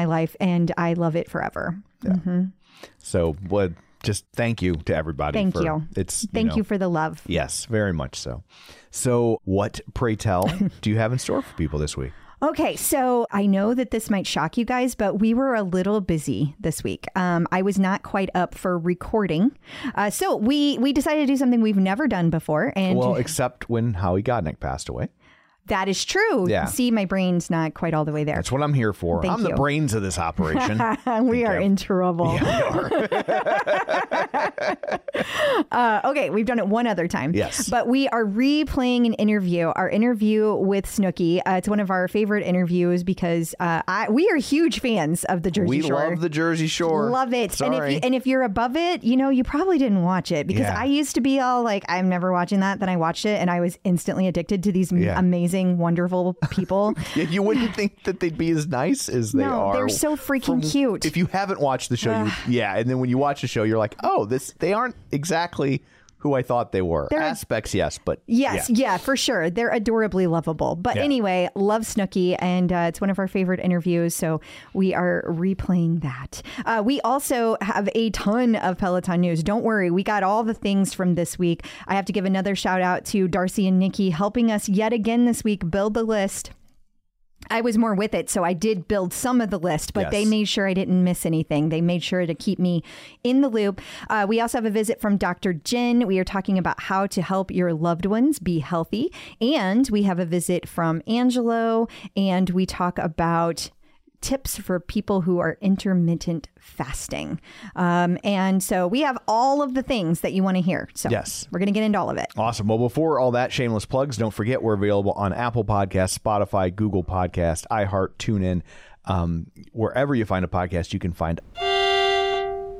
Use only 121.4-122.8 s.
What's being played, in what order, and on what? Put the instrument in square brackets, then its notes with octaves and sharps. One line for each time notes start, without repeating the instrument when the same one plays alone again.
[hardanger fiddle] G4 F5